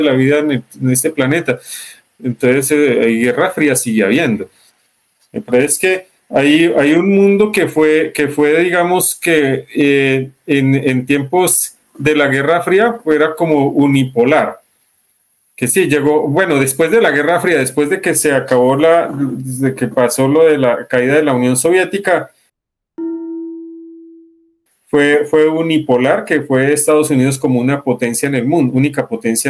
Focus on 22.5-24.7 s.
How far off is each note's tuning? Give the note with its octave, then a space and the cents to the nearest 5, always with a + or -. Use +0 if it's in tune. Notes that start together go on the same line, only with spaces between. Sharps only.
E4 +5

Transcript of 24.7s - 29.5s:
fue, fue unipolar, que fue Estados Unidos como una potencia en el mundo, única potencia